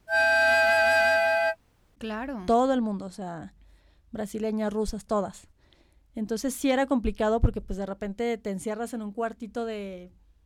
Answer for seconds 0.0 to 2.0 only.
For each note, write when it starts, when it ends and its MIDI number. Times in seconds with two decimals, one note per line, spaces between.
0.09 1.49 76
0.09 1.49 80
0.09 1.49 91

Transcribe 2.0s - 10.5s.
Claro. Todo el mundo, o sea, brasileñas, rusas, todas. Entonces sí era complicado porque pues de repente te encierras en un cuartito de,